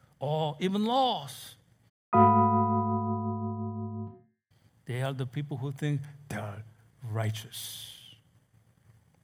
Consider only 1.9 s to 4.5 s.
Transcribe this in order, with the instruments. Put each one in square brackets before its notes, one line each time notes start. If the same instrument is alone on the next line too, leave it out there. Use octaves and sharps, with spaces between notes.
[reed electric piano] G#2 A3 F#4 F5 B5 D#6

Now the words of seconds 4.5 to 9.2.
They are the people who think they are righteous.